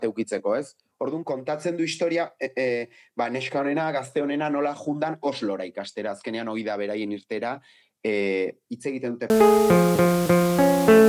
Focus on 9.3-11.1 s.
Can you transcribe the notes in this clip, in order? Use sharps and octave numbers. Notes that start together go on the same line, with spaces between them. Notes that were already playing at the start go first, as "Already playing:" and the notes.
Already playing: A3
G#4
F3
F3
F3
C#4
A3